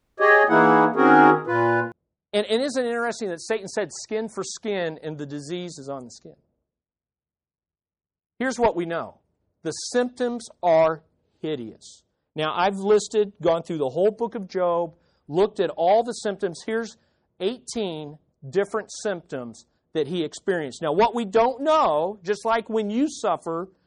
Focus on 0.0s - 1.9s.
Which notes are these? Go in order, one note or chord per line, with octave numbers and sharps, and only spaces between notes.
G4 G#4 C#5 D#5
E3 A#3 D#4 E4 G#4 F#5
D#3 C4 C#4 F#4 G#4 A#4
A#2 F4 B4